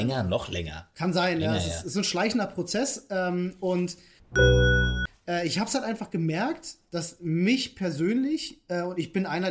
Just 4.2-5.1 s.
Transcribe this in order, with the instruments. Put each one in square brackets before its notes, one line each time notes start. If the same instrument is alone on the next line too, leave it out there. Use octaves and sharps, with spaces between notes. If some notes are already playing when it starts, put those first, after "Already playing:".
[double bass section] B1 [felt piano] G4 B4 [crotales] F#6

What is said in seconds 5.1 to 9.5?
äh, ich habe es halt einfach gemerkt, dass mich persönlich, äh, und ich bin einer